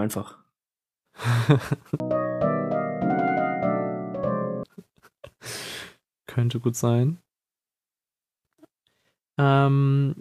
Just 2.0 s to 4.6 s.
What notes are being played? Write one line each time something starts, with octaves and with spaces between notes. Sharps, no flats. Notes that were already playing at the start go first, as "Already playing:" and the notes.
Already playing: B2 F#3 B3 D#4
C#5 D#5
D#3 G3 B3 D5 E5
D#5 F5
C#3 F#3 A3 C4 D#4 F5
F#5
F5
F#5
D#5 F5
B2 F#3 A3 D4 D5 E5
C#5
C3 F3 G#3 C5 D5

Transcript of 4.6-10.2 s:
Könnte gut sein. Ähm,